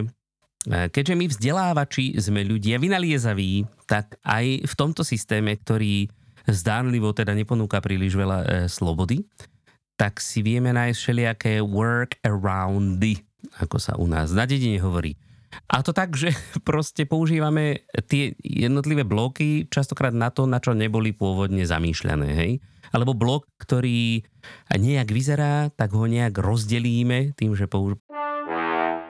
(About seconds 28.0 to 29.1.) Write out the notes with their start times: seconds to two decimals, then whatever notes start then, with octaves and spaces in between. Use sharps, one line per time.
28.12 D4
28.46 E2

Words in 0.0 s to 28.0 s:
e, keďže my vzdelávači sme ľudia vynaliezaví, tak aj v tomto systéme, ktorý zdánlivo teda neponúka príliš veľa e, slobody, tak si vieme nájsť všelijaké work aroundy, ako sa u nás na dedine hovorí. A to tak, že proste používame tie jednotlivé bloky častokrát na to, na čo neboli pôvodne zamýšľané, hej? Alebo blok, ktorý nejak vyzerá, tak ho nejak rozdelíme tým, že pou-